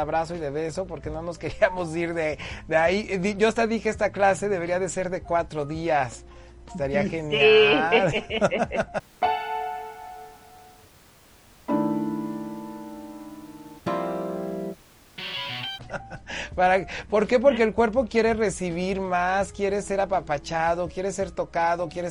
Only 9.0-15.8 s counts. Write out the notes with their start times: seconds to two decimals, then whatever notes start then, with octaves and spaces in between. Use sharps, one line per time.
9.22 A4 F5 F#5 G#5 A5
11.68 D#3 A3 D4 E4 D5 B5
13.87 F3 G3 A#3 C4 E4 F4
15.19 F#3 G3
15.34 C#5 B5
15.49 B2
15.64 G5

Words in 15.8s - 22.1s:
Para, ¿Por qué? Porque el cuerpo quiere recibir más, quiere ser apapachado, quiere ser tocado, quiere